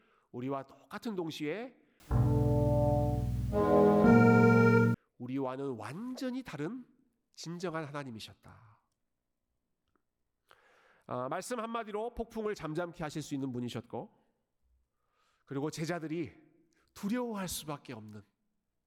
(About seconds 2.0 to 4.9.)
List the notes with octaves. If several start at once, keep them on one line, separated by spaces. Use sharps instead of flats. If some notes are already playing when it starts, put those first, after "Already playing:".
B1 G#2 B2 D3
E2 G#2 G#3
A#2 F#3 A#3 A#4